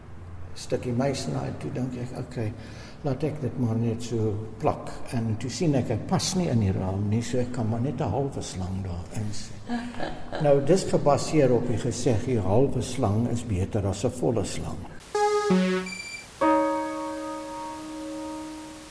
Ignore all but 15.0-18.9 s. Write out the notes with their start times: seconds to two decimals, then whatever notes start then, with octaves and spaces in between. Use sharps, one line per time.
15.15 G#4
15.50 F#3
15.86 D7
16.41 D#4 C#5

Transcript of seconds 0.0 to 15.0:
stukkie meisnaai, toe dink ek, okay, laat ek dit maar net so plak en toe sien ek dit pas nie in die raam nie so ek kan maar net 'n halwe slang daar insit. nou dis gebaseer op die geseg die halwe slang is beter as 'n volle slang.